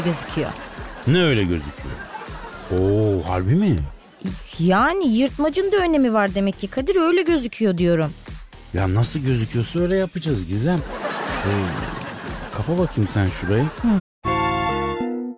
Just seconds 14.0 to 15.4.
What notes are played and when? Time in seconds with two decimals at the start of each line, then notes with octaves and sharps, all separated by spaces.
14.25 D1 A1 E4 F#4 C5 F5 A5 C#6
14.69 C#2 D#4 F4 A#4
15.00 B3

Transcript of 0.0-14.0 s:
gözüküyor. Ne öyle gözüküyor? Oo harbi mi? Yani yırtmacın da önemi var demek ki Kadir öyle gözüküyor diyorum. Ya nasıl gözüküyorsa öyle yapacağız Gizem. Ee, kapa bakayım sen şurayı.